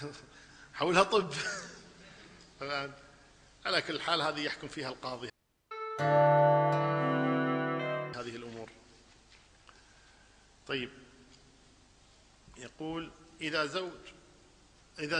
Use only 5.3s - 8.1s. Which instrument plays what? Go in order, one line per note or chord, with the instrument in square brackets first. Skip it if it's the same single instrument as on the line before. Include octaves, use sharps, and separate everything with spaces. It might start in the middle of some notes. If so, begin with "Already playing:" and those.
[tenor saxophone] A4
[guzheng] D3 D4 F#4 [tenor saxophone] E3 [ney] F5
[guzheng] F#3
[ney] C4
[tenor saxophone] C5 [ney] D#5